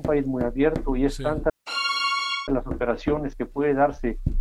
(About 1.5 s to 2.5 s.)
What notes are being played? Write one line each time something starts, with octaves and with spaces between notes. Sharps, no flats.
C#6 F6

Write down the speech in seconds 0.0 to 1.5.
país muy abierto y es tanta